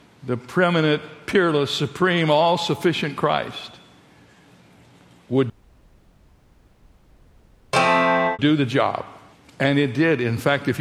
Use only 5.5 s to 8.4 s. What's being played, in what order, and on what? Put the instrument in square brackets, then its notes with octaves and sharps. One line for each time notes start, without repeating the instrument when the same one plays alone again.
[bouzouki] F3 A3 C4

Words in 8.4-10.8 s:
do the job. And it did. In fact, if